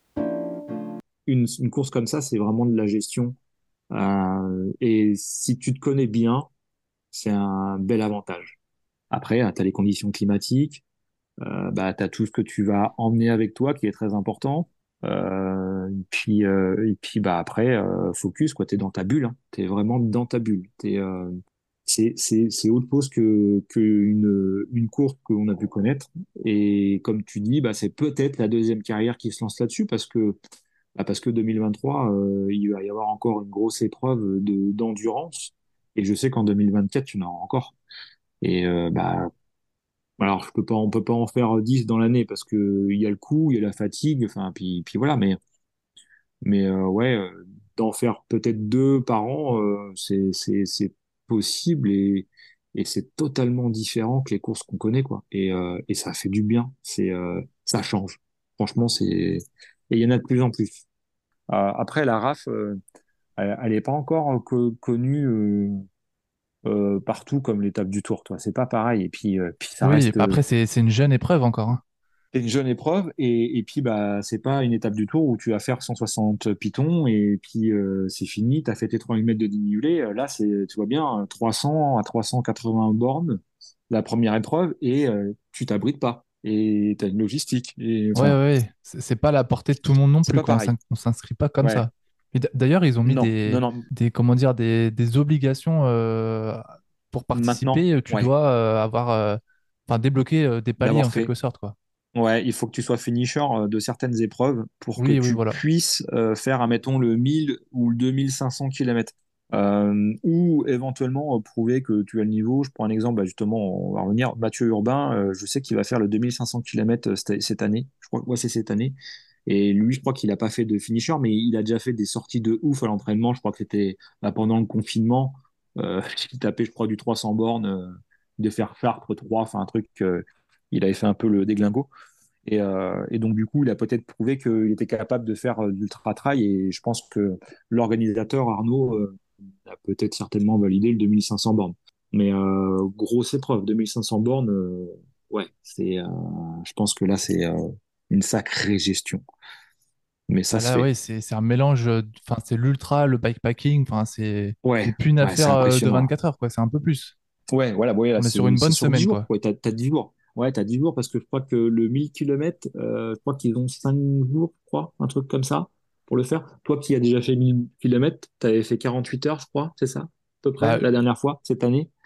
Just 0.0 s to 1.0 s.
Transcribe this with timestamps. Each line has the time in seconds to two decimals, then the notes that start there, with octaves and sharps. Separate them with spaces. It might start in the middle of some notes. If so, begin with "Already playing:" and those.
0.16 F3 A#3 C#4 D4 E4 G4
0.68 C#3 F3 A3 D4 F4